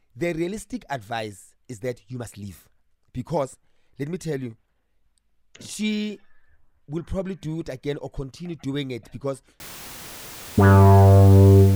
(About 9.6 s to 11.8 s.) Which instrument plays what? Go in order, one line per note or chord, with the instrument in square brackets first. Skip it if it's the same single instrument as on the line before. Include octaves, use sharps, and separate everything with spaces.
[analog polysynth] G2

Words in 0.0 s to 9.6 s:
the realistic advice is that you must leave. Because let me tell you she will probably do it again or continue doing it because